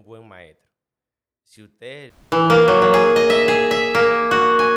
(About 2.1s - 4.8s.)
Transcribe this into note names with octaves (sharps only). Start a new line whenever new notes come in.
E3
A#3
F#3
F#3
G#4
D#5
E5
G#4
E5
A#3
F#4
G#5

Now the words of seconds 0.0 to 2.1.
buen maestro. Si usted